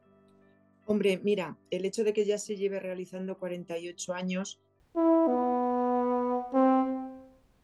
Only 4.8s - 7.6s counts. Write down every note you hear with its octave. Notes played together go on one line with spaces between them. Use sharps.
E4
B3
C4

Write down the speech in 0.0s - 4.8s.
Hombre, mira, el hecho de que ya se lleve realizando 48 años